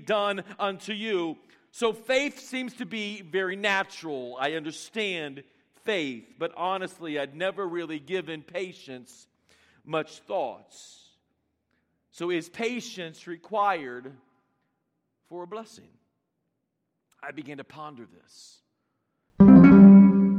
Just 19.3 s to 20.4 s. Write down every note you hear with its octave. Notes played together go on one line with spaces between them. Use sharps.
G3
C4
F3
C#4
G3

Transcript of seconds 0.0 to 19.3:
done unto you. So faith seems to be very natural. I understand faith, but honestly, I'd never really given patience much thoughts. So is patience required for a blessing? I began to ponder this.